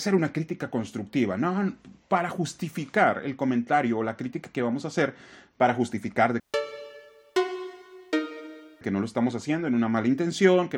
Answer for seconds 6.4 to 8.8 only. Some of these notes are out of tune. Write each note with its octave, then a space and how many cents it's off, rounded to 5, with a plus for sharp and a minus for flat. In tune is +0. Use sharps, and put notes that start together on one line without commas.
A4 +20 D5 -25
F#4 +0 F#5 -45 C6 -10
D#4 +0 A#4 +0